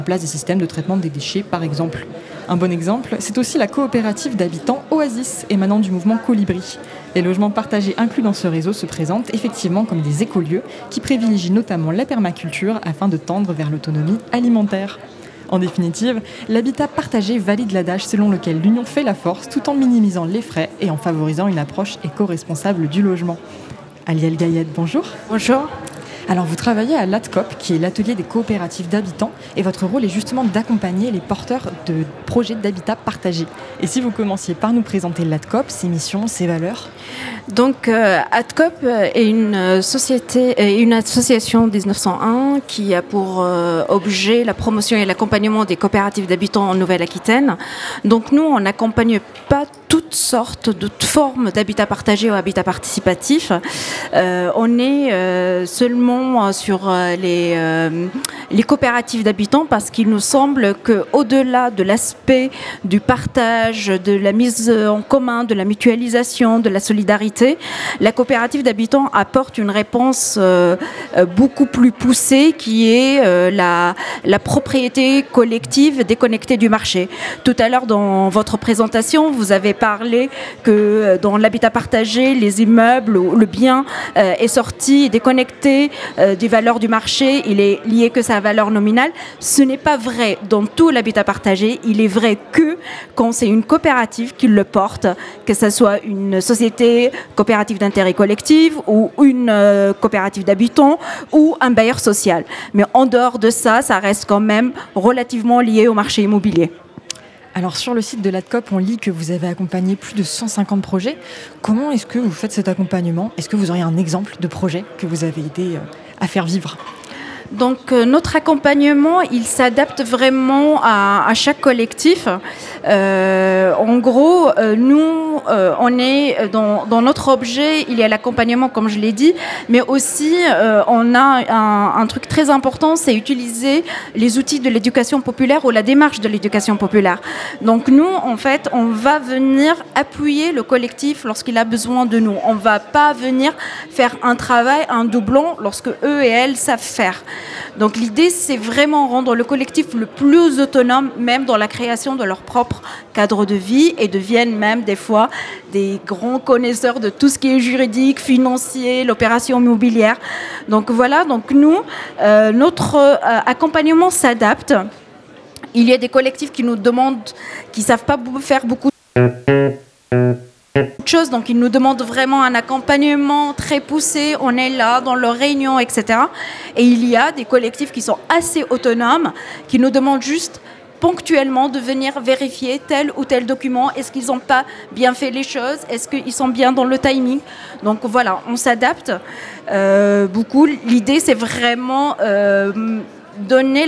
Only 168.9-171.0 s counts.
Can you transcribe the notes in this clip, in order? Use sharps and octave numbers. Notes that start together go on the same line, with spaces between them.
B2
C#3
B2
C#3